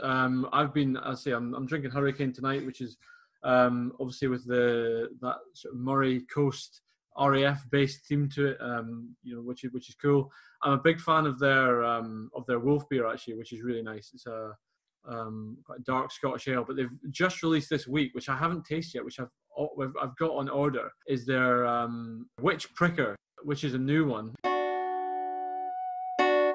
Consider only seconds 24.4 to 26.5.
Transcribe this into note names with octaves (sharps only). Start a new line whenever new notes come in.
D4 F#4 F#5
D4 F#4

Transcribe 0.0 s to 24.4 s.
Um, I've been, I say, I'm, I'm drinking Hurricane tonight, which is um, obviously with the that sort of Moray Coast RAF based theme to it, um, you know, which is which is cool. I'm a big fan of their um, of their Wolf beer actually, which is really nice. It's a um, quite dark Scottish ale, but they've just released this week, which I haven't tasted yet, which I've I've got on order, is their um, Witch Pricker, which is a new one.